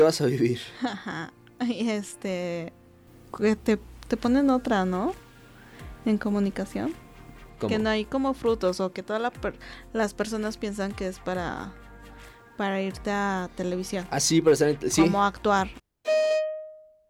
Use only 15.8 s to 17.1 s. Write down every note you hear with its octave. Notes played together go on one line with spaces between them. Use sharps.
D#5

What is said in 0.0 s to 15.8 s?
vas a vivir? Ajá. Y este te, te ponen otra, ¿no? En comunicación. ¿Cómo? Que no hay como frutos o que todas la per- las personas piensan que es para para irte a televisión. Ah, sí, pero están en- sí. Como actuar.